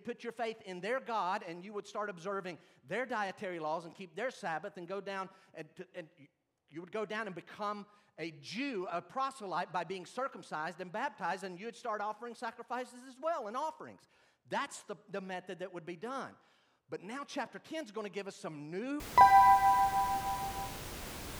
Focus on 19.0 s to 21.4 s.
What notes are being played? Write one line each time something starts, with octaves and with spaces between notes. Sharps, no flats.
G5 B5